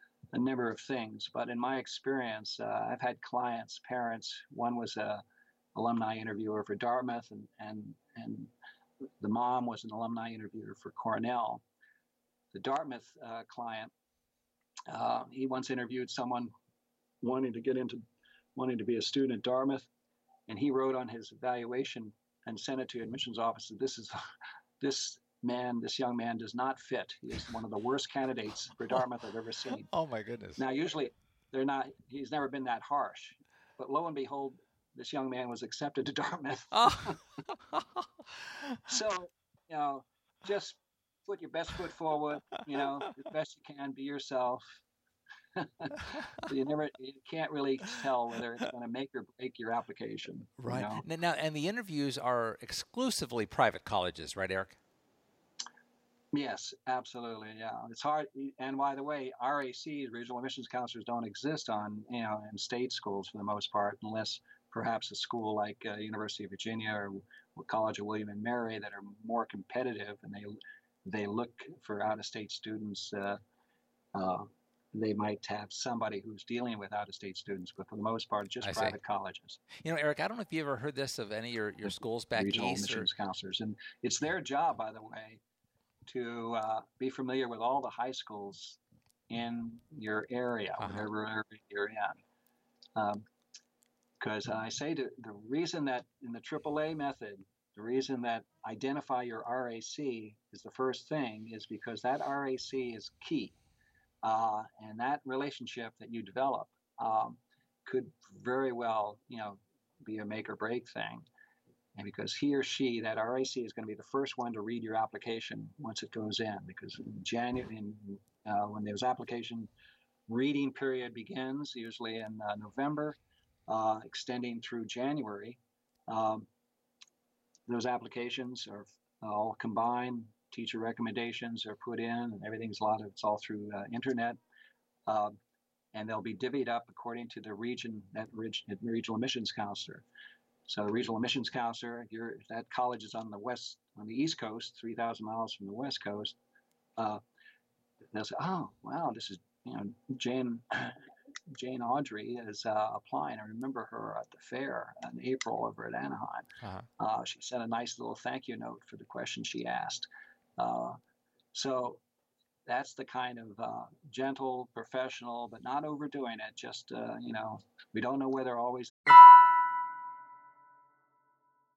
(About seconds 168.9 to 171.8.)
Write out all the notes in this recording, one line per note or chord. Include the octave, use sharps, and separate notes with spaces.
B5 E6 F#6 A6 B6 C7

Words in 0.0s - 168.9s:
a number of things. But in my experience, uh, I've had clients, parents. One was a alumni interviewer for Dartmouth, and and and the mom was an alumni interviewer for Cornell. The Dartmouth uh, client, uh, he once interviewed someone wanting to get into, wanting to be a student at Dartmouth, and he wrote on his evaluation and sent it to admissions office. That this is this man, this young man does not fit. He is one of the worst candidates for Dartmouth I've ever seen. Oh my goodness! Now, usually they're not. He's never been that harsh, but lo and behold, this young man was accepted to Dartmouth. Oh. so, you know, just put your best foot forward. You know, the best you can. Be yourself. you never, you can't really tell whether it's going to make or break your application. Right you know? now, and the interviews are exclusively private colleges, right, Eric? Yes, absolutely. Yeah, it's hard. And by the way, RACs, regional admissions counselors, don't exist on you know in state schools for the most part, unless perhaps a school like uh, University of Virginia or College of William and Mary that are more competitive and they they look for out-of-state students uh, uh, they might have somebody who's dealing with out of state students, but for the most part, just I see. private colleges. You know, Eric, I don't know if you ever heard this of any of your, your schools back regional east. Or, admissions counselors. And it's their job, by the way, to uh, be familiar with all the high schools in your area, Uh-huh. whatever area you're in. Because I say to, the reason that in the AAA method, the reason that identify your RAC is the first thing is because that RAC is key. Uh, and that relationship that you develop um, could very well, you know, be a make or break thing. And because he or she, that RAC is going to be the first one to read your application once it goes in. Because in January, in, uh, when those application reading period begins, usually in uh, November, uh, extending through January, um, those applications are all combined. Teacher recommendations are put in, and everything's a lot of it's all through uh, internet. Um, and they'll be divvied up according to the region that reg- regional admissions counselor. So the regional admissions counselor, if that college is on the west, on the east coast, 3,000 miles from the west coast, uh, they'll say, "Oh, wow, this is you know Jane Jane Audrey is uh, applying. I remember her at the fair in April over at Anaheim. Uh-huh. Uh, she sent a nice little thank you note for the question she asked. Uh, so that's the kind of uh, gentle, professional, but not overdoing it. Just uh, you know, we don't know whether always